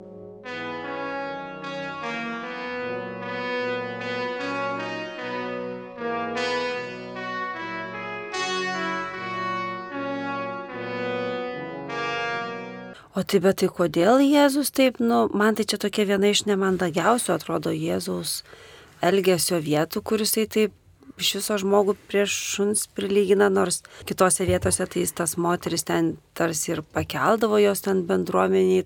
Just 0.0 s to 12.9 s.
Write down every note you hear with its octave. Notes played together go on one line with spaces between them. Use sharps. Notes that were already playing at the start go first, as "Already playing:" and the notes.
Already playing: G#2 F#3
G#2 E3 B3
C#4
F#2 D#3 F#3
C#4
F#2 E3 A#3
B3
A#2 F#3
B3
A#2 F#3
B3
A#2 F#3 C#4
D#4
B2 F#3 B3
G#2 E3 A#3
B3
B2 F#3
F#4
A#2 F#3 E4
G#4
F#2 C#3 F#3 F#4
E4
A#2 F#3 F#4
A#2 F#3 C#4
A#2 F#3 B3
F#2 C#3 E3
A#3
B2 F#3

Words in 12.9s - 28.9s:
O tai bet tai kodėl Jėzus taip, nu, man tai čia tokia viena iš nemandagiausių, atrodo, Jėzaus elgesio vietų, kuris tai taip iš viso žmogų prieš šuns prilygina, nors kitose vietose tai tas moteris ten tarsi ir pakeldavo jos ten bendruomeniai,